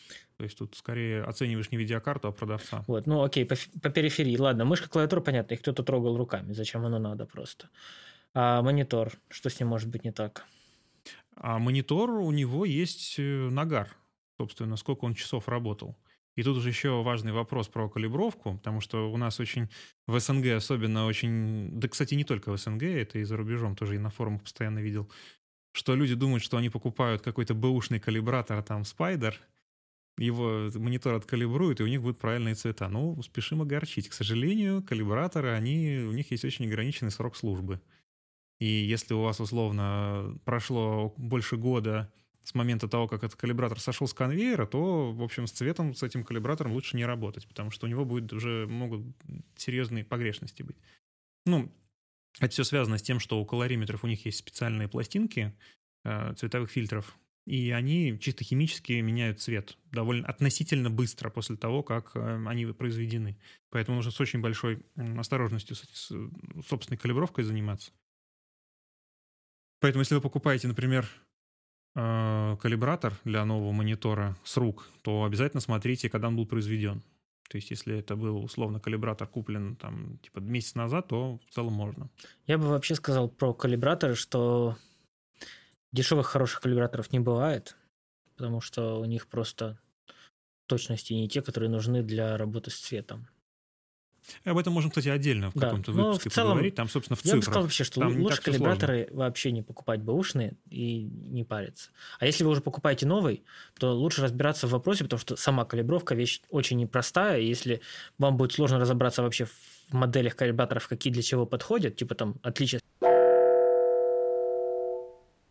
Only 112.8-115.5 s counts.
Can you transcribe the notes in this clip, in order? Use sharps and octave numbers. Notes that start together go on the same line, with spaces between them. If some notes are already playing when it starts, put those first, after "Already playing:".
F#4 B4 E5 F5 A5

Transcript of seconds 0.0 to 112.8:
То есть тут скорее оцениваешь не видеокарту, а продавца. Вот, ну окей, по, по периферии. Ладно, мышка, клавиатура, понятно, их кто-то трогал руками. Зачем оно надо просто? А монитор, что с ним может быть не так? А монитор, у него есть э, нагар собственно, сколько он часов работал. И тут уже еще важный вопрос про калибровку, потому что у нас очень в СНГ особенно очень... Да, кстати, не только в СНГ, это и за рубежом тоже и на форумах постоянно видел, что люди думают, что они покупают какой-то бэушный калибратор, там, Spider, его монитор откалибруют, и у них будут правильные цвета. Ну, спешим огорчить. К сожалению, калибраторы, они, у них есть очень ограниченный срок службы. И если у вас, условно, прошло больше года с момента того, как этот калибратор сошел с конвейера, то, в общем, с цветом, с этим калибратором лучше не работать, потому что у него будет уже могут серьезные погрешности быть. Ну, это все связано с тем, что у колориметров у них есть специальные пластинки э, цветовых фильтров, и они чисто химически меняют цвет довольно относительно быстро после того, как э, они произведены. Поэтому нужно с очень большой осторожностью с, с собственной калибровкой заниматься. Поэтому если вы покупаете, например, э, калибратор для нового монитора с рук, то обязательно смотрите, когда он был произведен. То есть, если это был условно калибратор куплен там типа месяц назад, то в целом можно. Я бы вообще сказал про калибраторы, что дешевых хороших калибраторов не бывает, потому что у них просто точности не те, которые нужны для работы с цветом. Об этом можем, кстати, отдельно в да. каком-то выпуске в целом, поговорить. Там, собственно, в цифрах. Я бы сказал вообще, что Там лучше калибраторы сложно. вообще не покупать бэушные и не париться. А если вы уже покупаете новый, то лучше разбираться в вопросе, потому что сама калибровка вещь очень непростая. Если вам будет сложно разобраться вообще в моделях калибраторов, какие для чего подходят, типа там отличие